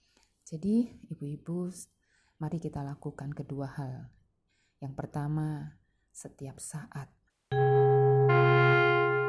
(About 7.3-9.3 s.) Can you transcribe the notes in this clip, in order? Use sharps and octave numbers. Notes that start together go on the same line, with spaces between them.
C3 G#4 G5
F4